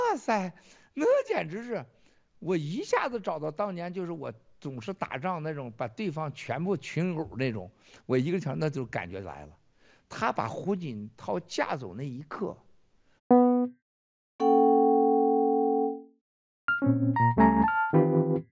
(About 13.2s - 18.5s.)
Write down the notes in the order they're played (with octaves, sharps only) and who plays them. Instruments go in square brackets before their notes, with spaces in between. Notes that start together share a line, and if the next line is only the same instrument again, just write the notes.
[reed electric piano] B3
[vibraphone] A#3 C#4 A4 F#5 G5
[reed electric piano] F6
A#2 C4 C#4
A#2 A#5
C#2 G3 A3 C#4 G#5 A#5
A5 F6
D#3 E3 C4 F4 G4 B4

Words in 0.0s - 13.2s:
塞。那简直是，我一下子找到当年就是我总是打仗那种把对方全部群殴那种，我一个想那就感觉来了。他把胡锦涛架走那一刻，